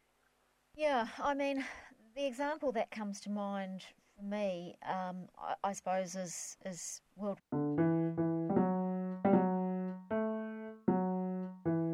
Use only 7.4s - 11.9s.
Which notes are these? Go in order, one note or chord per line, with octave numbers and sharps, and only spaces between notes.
D3
E3
E3
G3
F#3
G3
F#3
A3
F#3
E3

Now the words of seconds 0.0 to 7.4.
Yeah, I mean, the example that comes to mind for me, um, I, I, suppose, is, is World